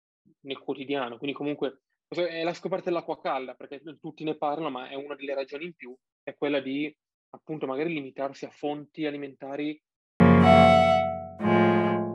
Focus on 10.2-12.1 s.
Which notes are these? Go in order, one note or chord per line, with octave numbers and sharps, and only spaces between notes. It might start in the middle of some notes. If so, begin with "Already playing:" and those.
Already playing: F#2 C#3 F3 A#3
E5 F#5
A2 F3 G#3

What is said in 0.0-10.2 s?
nel quotidiano. Quindi comunque è la scoperta dell'acqua calda, perché tutti ne parlano, ma è una delle ragioni in più è quella di appunto magari limitarsi a fonti alimentari